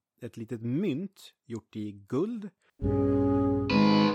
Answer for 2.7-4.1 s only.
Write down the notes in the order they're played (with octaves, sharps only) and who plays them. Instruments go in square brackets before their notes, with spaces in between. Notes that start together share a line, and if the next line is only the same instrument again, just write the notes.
[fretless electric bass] A#1 G2 B2 [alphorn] C#4 [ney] G#4
[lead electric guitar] B1 B4 [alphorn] G#2 [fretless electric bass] D#3 G#3 C4